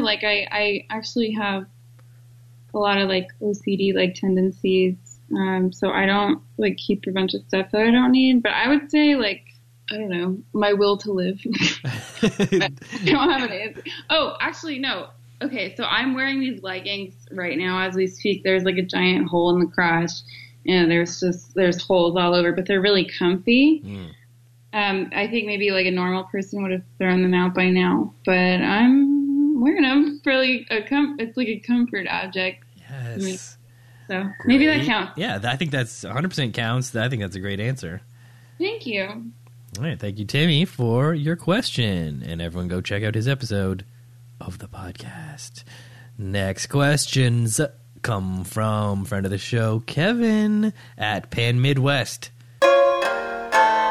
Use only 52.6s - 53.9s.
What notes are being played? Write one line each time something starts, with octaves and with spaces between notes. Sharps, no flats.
F4 C#5
G3 A#3
D#3 A3 A4 C5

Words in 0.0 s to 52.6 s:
Like, I, I actually have a lot of like OCD like tendencies. Um, so I don't like keep a bunch of stuff that I don't need. But I would say like I don't know my will to live. I don't have an answer. Oh, actually no. Okay, so I'm wearing these leggings right now as we speak. There's like a giant hole in the crotch, and there's just there's holes all over, but they're really comfy. Mm. Um, I think maybe like a normal person would have thrown them out by now, but I'm wearing them for like a com- it's like a comfort object. Yes. So maybe that counts. Yeah, I think that's 100% counts. I think that's a great answer. Thank you. All right, thank you, Timmy, for your question. And everyone go check out his episode of the podcast. Next questions come from friend of the show, Kevin at Pan Midwest.